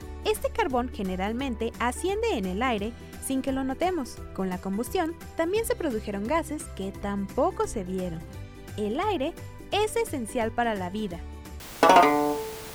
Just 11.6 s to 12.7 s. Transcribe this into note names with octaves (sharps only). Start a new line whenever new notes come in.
E3
F#3
F3
D3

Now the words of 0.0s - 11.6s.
Este carbón generalmente asciende en el aire sin que lo notemos. Con la combustión también se produjeron gases que tampoco se vieron. El aire es esencial para la vida,